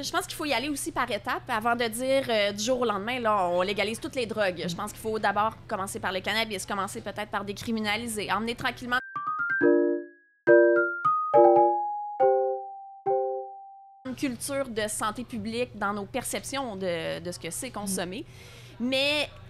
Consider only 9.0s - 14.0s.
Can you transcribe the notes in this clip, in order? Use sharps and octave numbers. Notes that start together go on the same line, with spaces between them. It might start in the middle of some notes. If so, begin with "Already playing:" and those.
Already playing: G6
D6
D#6
F6
G6
D4 F4 A#4 D5 G#6
F4 A#4 D5 G6
F6
D#6
F4 A#4 D5 G#5
G5
G#5
G4 C5 G5
G4 C5 G5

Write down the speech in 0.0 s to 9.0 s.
Je pense qu'il faut y aller aussi par étapes avant de dire euh, du jour au lendemain, là, on légalise toutes les drogues. Je pense qu'il faut d'abord commencer par le cannabis, commencer peut-être par décriminaliser, emmener tranquillement